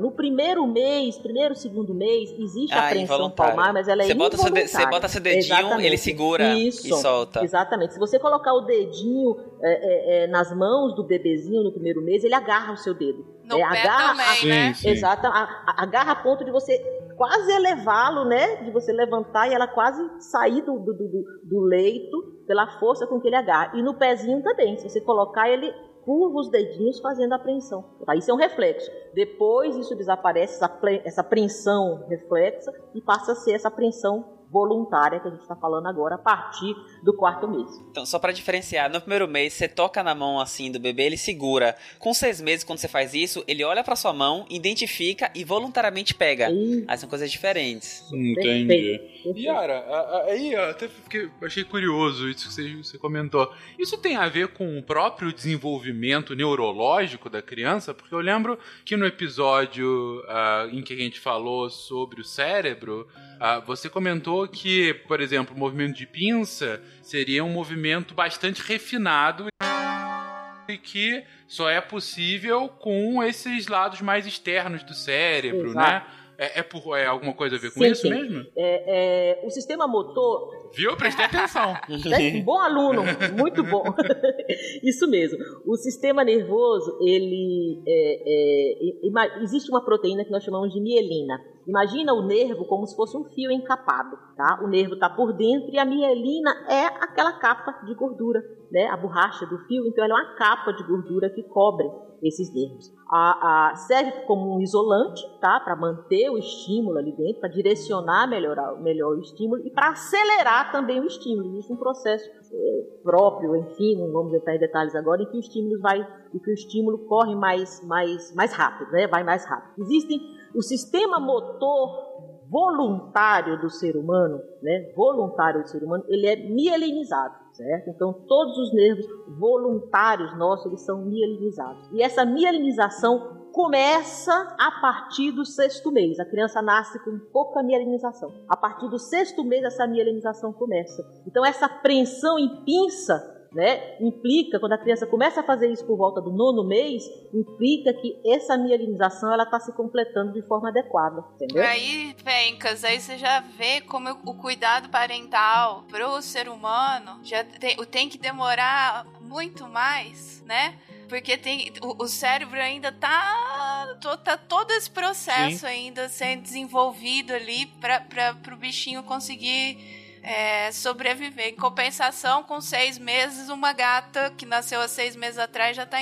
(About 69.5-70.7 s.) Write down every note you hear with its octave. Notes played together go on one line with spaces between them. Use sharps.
G3 C#4 D5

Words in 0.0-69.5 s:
No primeiro mês, primeiro, segundo mês, existe ah, a apreensão palmar, mas ela é você bota Você bota seu dedinho, Exatamente. ele segura isso, e solta. Exatamente. Se você colocar o dedinho é, é, é, nas mãos do bebezinho no primeiro mês, ele agarra o seu dedo. No é, agarra, também, a, né? Exato, agarra a ponto de você quase elevá-lo, né? De você levantar e ela quase sair do, do, do, do leito pela força com que ele agarra. E no pezinho também, se você colocar ele curva os dedinhos fazendo a apreensão. Tá? Isso é um reflexo. Depois isso desaparece, essa apreensão reflexa, e passa a ser essa apreensão voluntária que a gente está falando agora, a partir do quarto mês. Então, só pra diferenciar, no primeiro mês você toca na mão assim do bebê, ele segura. Com seis meses, quando você faz isso, ele olha pra sua mão, identifica e voluntariamente pega. Aí são coisas diferentes. Entendi. Yara, a- a- aí até fiquei, achei curioso isso que você, comentou. Isso tem a ver com o próprio desenvolvimento neurológico da criança? Porque eu lembro que no episódio ah, em que a gente falou sobre o cérebro, ah, você comentou que, por exemplo, o movimento de pinça seria um movimento bastante refinado